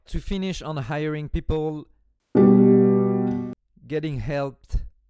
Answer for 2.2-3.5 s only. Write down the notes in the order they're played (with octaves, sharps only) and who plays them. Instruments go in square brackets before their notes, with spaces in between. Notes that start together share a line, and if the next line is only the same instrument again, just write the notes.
[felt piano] B2 G3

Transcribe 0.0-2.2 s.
To finish on hiring people,